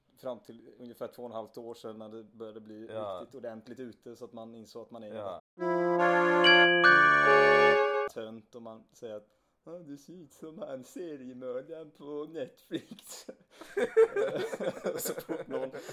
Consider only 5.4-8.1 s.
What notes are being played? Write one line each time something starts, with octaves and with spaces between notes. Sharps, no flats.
F3 E4
D4 F4 C#5
G#6 D7 F#7
D2 D5 C#6 D6 F#6 G6
G#4 C#5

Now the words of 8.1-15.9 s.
tönt och man säger att Ja, du ser ut som han seriemördaren på Netflix. så fort någon